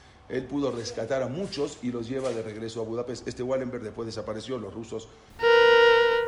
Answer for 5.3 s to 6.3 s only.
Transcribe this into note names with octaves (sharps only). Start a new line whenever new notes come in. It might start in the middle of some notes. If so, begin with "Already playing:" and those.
A#4 B4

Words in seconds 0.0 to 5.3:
Él pudo rescatar a muchos y los lleva de regreso a Budapest. Este Wallenberg después desapareció, los rusos